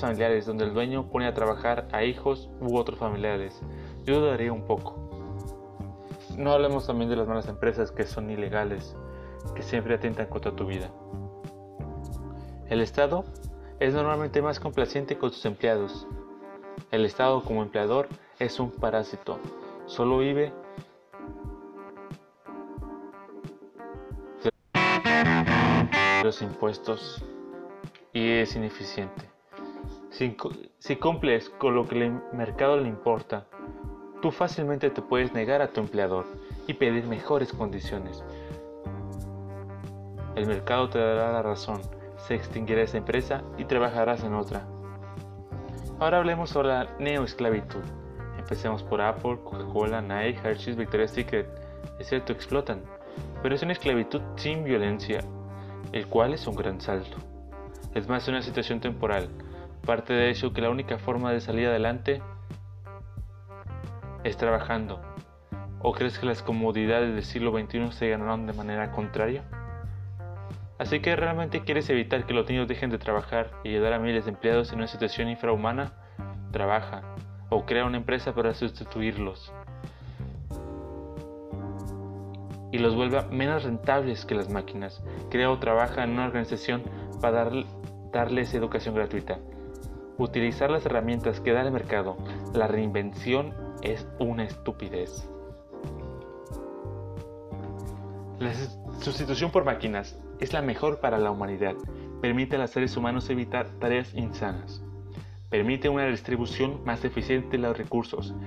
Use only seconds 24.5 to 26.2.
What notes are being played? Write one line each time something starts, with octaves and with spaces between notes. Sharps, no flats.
F#3 E4
D#2 A#3
E2
E2 A#2
D4 G4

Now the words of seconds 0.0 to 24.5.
familiares donde el dueño pone a trabajar a hijos u otros familiares. Yo dudaría un poco. No hablemos también de las malas empresas que son ilegales, que siempre atentan contra tu vida. El Estado es normalmente más complaciente con sus empleados, el Estado como empleador es un parásito, solo vive de